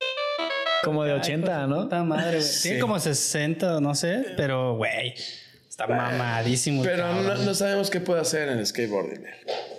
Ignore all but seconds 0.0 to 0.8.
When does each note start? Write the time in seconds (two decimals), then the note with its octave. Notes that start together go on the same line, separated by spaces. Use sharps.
0.01 C5
0.17 D5
0.38 E4
0.50 C#5
0.66 E5